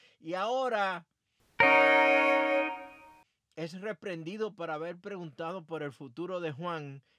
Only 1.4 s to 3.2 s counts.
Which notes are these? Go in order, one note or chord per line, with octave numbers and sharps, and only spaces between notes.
C#4 D#4 A#4 C#5 F#5